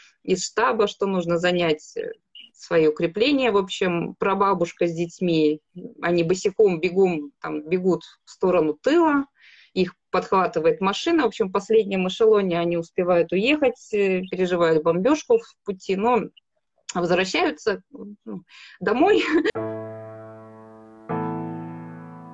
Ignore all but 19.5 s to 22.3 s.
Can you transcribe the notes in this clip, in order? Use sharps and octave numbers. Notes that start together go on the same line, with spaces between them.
A2 A3 E4
A2 E3 B3 A4